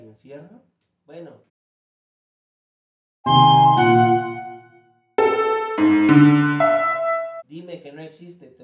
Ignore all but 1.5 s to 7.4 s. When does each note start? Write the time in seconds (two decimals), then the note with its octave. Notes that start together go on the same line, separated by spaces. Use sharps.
3.26 C3 D#3 G#5 C6
3.77 A#2 F4 F#5
5.18 A4
5.78 G#2
6.09 D3
6.60 E5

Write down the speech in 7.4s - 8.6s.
dime que no existe, te